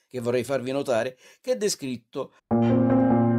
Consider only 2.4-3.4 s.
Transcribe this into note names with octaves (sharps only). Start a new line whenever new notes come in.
A#2
C4
C4
A#2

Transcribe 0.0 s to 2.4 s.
che vorrei farvi notare, che è descritto